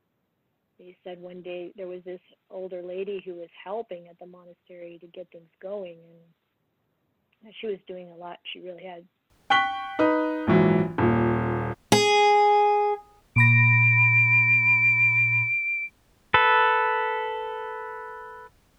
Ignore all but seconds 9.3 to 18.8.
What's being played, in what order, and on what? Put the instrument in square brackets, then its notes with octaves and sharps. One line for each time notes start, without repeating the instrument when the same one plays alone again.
[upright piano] G5 C#6 F#6 B6 G7
D#4 B4 D#6
A#1 G#2 E3 F#3
D#1 A#2
[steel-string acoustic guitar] G#4
[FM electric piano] A#2 B5 A#6 [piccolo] D7
[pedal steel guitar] A4 B4